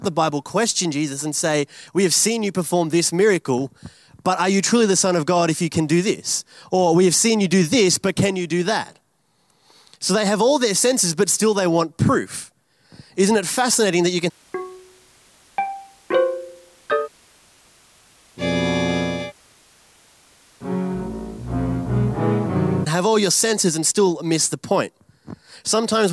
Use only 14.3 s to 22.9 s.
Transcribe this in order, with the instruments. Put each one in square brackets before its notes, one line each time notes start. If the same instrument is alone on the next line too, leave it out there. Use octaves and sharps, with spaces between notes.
[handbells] F#4
G5
F4 F#4 B4 C5
A4 D5 D#6 G6
[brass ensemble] F2 B2 [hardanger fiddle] G#4 D5
[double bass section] C#3 F#3
A1
B1 F2 F3
B1 B2 G#3
A#2 D3 E3 G#3
G2 C3 D#3 F#3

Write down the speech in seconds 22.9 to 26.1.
have all your senses and still miss the point? Sometimes